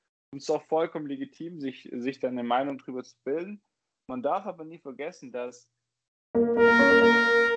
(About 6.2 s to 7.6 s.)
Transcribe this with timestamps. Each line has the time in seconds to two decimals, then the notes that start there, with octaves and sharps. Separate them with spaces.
6.35 A#3
6.57 A#3 A#4
6.68 A#3
6.79 C#4
6.90 A#3
7.01 A#3 A#4